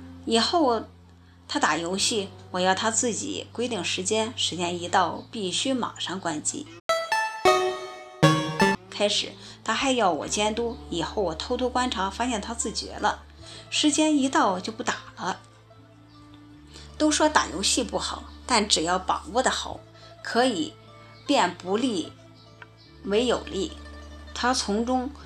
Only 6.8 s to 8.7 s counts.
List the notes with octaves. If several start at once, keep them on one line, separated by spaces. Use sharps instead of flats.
E5
A5
F#4 D#5
D#3 C#5
G3 A5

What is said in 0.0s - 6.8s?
以后他打游戏，我要他自己规定时间，时间一到，必须马上关机。